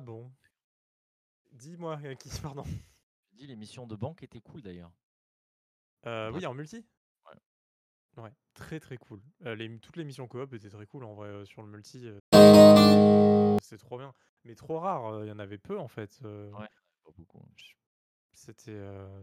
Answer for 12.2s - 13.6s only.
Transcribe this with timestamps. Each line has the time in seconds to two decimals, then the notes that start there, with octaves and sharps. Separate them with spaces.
12.33 G#2 D#3 G#3 D#4
12.54 D#4
12.76 D4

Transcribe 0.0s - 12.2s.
bon. Dis-moi, euh, qui, pardon. j'ai dit les missions de banque étaient cool d'ailleurs. Euh, oui, en multi Ouais. Ouais, très très cool. Euh, les, toutes les missions coop étaient très cool en vrai euh, sur le multi, euh,